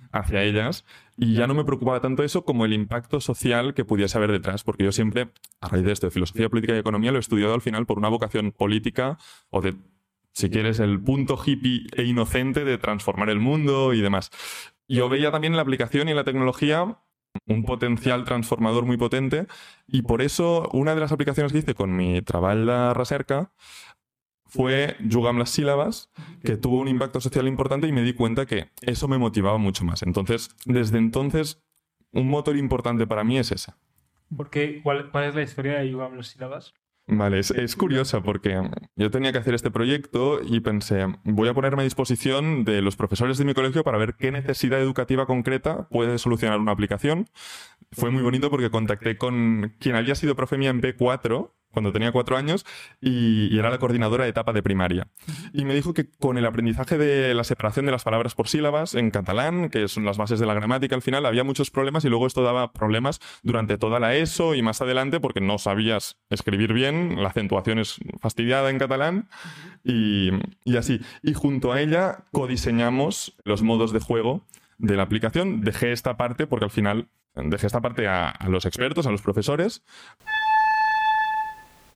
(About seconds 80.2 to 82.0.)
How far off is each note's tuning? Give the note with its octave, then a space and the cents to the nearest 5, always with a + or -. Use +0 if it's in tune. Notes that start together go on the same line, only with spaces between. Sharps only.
A5 -20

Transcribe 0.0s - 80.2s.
hacia ellas y ya no me preocupaba tanto eso como el impacto social que pudiese haber detrás, porque yo siempre, a raíz de esto de filosofía política y economía, lo he estudiado al final por una vocación política o de, si quieres, el punto hippie e inocente de transformar el mundo y demás. Yo veía también en la aplicación y en la tecnología un potencial transformador muy potente y por eso una de las aplicaciones que hice con mi Trabalda Recerca fue Jugam las sílabas, que tuvo un impacto social importante y me di cuenta que eso me motivaba mucho más. Entonces, desde entonces, un motor importante para mí es ese. Porque, ¿cuál, ¿Cuál es la historia de Yugam los sílabas? Vale, es, es curiosa porque yo tenía que hacer este proyecto y pensé, voy a ponerme a disposición de los profesores de mi colegio para ver qué necesidad educativa concreta puede solucionar una aplicación. Fue muy bonito porque contacté con quien había sido profe mía en P4 cuando tenía cuatro años y, era la coordinadora de etapa de primaria. Y me dijo que con el aprendizaje de la separación de las palabras por sílabas en catalán, que son las bases de la gramática al final, había muchos problemas y luego esto daba problemas durante toda la ESO y más adelante porque no sabías escribir bien, la acentuación es fastidiada en catalán y, y así. Y junto a ella codiseñamos los modos de juego de la aplicación. Dejé esta parte porque al final dejé esta parte a los expertos, a los profesores,